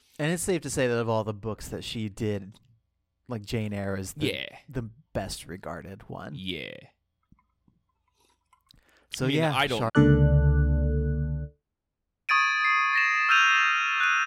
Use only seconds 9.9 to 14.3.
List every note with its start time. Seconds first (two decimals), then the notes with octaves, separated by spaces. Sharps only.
9.95 C#2 D3 A#3 A4 D5 F#6
12.29 C#6 D#6 G#6 A6 D7 D#7
12.64 C7
12.93 A6 A#6 E7
13.29 E6 F6 G6 D#7 F7
14.00 F#6 D#7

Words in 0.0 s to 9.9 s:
And it's safe to say that of all the books that she did, like Jane Eyre is the, Yeah. the best regarded one. Yeah. So I mean, yeah, I don't know.